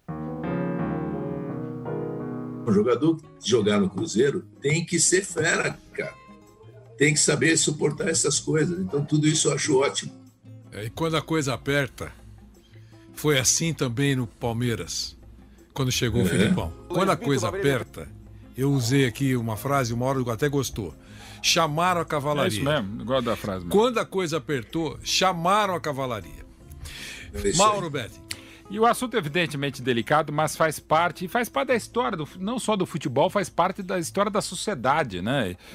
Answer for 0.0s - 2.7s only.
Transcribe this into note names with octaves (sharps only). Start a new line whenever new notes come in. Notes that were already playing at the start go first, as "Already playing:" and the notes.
D#2 A#3
B3
C#3 F3 B3
A#3
D#2 G#3
A#3
G#3
C#3 F3 F#3
B2 D#3
D#3 G#3 B3 F4 A#4
B2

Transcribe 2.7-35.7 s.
O jogador que jogar no Cruzeiro tem que ser fera, cara. Tem que saber suportar essas coisas. Então, tudo isso eu acho ótimo. É, e quando a coisa aperta, foi assim também no Palmeiras, quando chegou o é. Filipão. Quando a coisa aperta, eu usei aqui uma frase, uma hora até gostou. Chamaram a cavalaria. É isso mesmo, igual da frase. Mesmo. Quando a coisa apertou, chamaram a cavalaria. É Mauro Betti. E o assunto é evidentemente delicado, mas faz parte, e faz parte da história, do, não só do futebol, faz parte da história da sociedade, né?